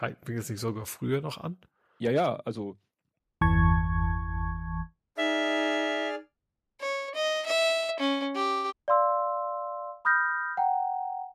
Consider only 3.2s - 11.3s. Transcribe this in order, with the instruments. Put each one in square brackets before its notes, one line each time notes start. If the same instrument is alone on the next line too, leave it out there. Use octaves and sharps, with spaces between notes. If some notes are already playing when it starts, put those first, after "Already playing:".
[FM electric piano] G1 E2 E3 A5 C#6 G#6
[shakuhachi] D#4 [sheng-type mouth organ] G#4 D5 F6 [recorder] E5
[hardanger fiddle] C#5
D#5
E5
C#4
G4
[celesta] D5 F5 C6 E6
B5 D#6 F6 G6 A#6
F#5 G5 A#5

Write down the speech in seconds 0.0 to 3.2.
fing es nicht sogar früher noch an? Ja, ja, also